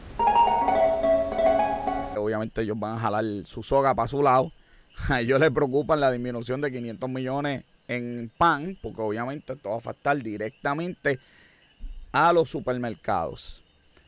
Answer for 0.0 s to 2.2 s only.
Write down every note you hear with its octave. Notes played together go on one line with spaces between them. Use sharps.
A#4 A#5
G#5
A#5
F#5
C#4
F#5
E5
C#4 E5
F#5
E5
C#4 F#5
G#5
C#4 F#5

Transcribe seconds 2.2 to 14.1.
obviamente ellos van a jalar su soga para su lado. A ellos les preocupa la disminución de 500 millones en pan, porque obviamente esto va a afectar directamente a los supermercados.